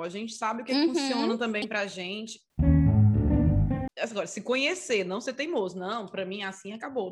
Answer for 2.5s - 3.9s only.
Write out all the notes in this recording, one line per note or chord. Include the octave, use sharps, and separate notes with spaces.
D#2 C#4
G#2
D1 D2
D#2 B3 D4
G1
C4